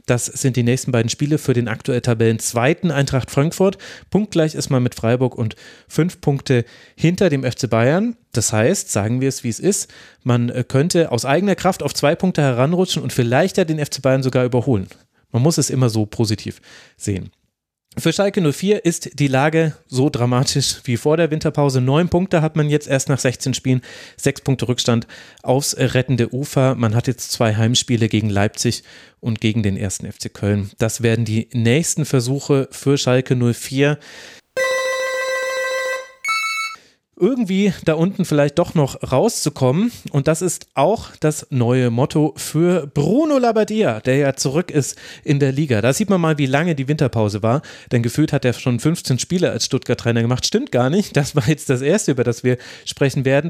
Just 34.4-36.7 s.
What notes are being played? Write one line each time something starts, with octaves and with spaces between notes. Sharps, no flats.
C5 B6
E6 C#7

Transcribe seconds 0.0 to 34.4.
Das sind die nächsten beiden Spiele für den aktuell Tabellen zweiten Eintracht Frankfurt. Punktgleich ist man mit Freiburg und fünf Punkte hinter dem FC Bayern. Das heißt, sagen wir es wie es ist, man könnte aus eigener Kraft auf zwei Punkte heranrutschen und vielleicht ja den FC Bayern sogar überholen. Man muss es immer so positiv sehen. Für Schalke 04 ist die Lage so dramatisch wie vor der Winterpause. Neun Punkte hat man jetzt erst nach 16 Spielen, sechs Punkte Rückstand aufs rettende Ufer. Man hat jetzt zwei Heimspiele gegen Leipzig und gegen den ersten FC Köln. Das werden die nächsten Versuche für Schalke 04